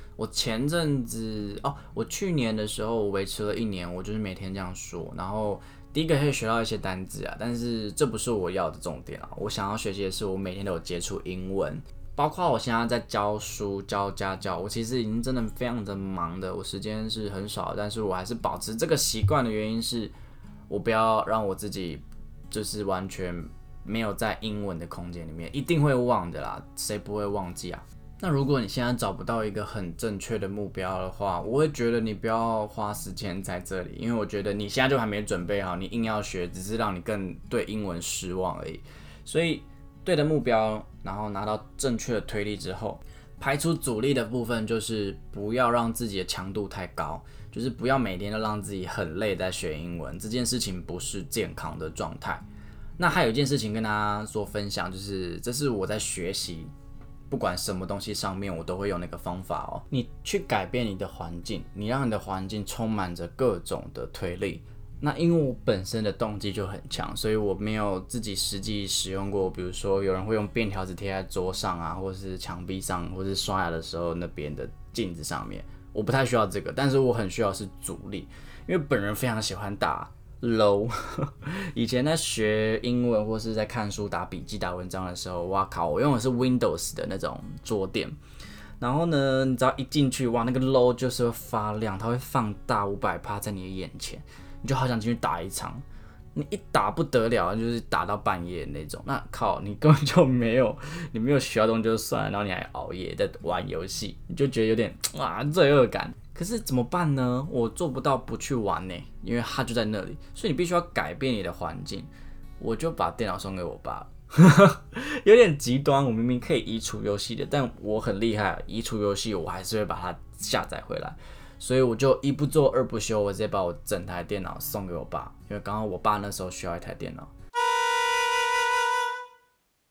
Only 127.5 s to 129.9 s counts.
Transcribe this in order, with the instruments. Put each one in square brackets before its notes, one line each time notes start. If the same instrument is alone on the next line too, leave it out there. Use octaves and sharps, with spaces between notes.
[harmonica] A#4 B4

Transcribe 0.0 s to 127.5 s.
我前阵子哦，我去年的时候维持了一年，我就是每天这样说，然后。第一个可以学到一些单字啊，但是这不是我要的重点啊。我想要学习的是，我每天都有接触英文，包括我现在在教书、教家教。我其实已经真的非常的忙的，我时间是很少，但是我还是保持这个习惯的原因是，我不要让我自己就是完全没有在英文的空间里面，一定会忘的啦，谁不会忘记啊？那如果你现在找不到一个很正确的目标的话，我会觉得你不要花时间在这里，因为我觉得你现在就还没准备好，你硬要学，只是让你更对英文失望而已。所以，对的目标，然后拿到正确的推力之后，排除阻力的部分，就是不要让自己的强度太高，就是不要每天都让自己很累在学英文，这件事情不是健康的状态。那还有一件事情跟大家做分享，就是这是我在学习。不管什么东西上面，我都会用那个方法哦。你去改变你的环境，你让你的环境充满着各种的推力。那因为我本身的动机就很强，所以我没有自己实际使用过。比如说，有人会用便条纸贴在桌上啊，或是墙壁上，或是刷牙的时候那边的镜子上面，我不太需要这个。但是我很需要是阻力，因为本人非常喜欢打。Low，以前在学英文或是在看书、打笔记、打文章的时候，哇靠！我用的是 Windows 的那种桌垫，然后呢，你只要一进去，哇，那个 low 就是会发亮，它会放大五百趴在你的眼前，你就好想进去打一场。你一打不得了，就是打到半夜那种。那靠，你根本就没有，你没有学到东西就算了，然后你还熬夜在玩游戏，你就觉得有点哇罪恶感。可是怎么办呢？我做不到不去玩呢，因为它就在那里，所以你必须要改变你的环境。我就把电脑送给我爸，有点极端。我明明可以移除游戏的，但我很厉害，移除游戏我还是会把它下载回来。所以我就一不做二不休，我直接把我整台电脑送给我爸，因为刚刚我爸那时候需要一台电脑，